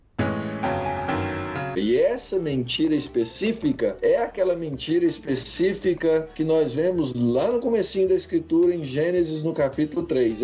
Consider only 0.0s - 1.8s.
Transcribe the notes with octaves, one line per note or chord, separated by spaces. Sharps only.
A1 A2 E3 G#3 C#4
G1 F2 C#3 F#3 G5
G#5
G#5
G1 F#2 D#3 F#3 G5
C#3 F#3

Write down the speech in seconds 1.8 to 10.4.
E essa mentira específica é aquela mentira específica que nós vemos lá no comecinho da escritura em Gênesis no capítulo 3.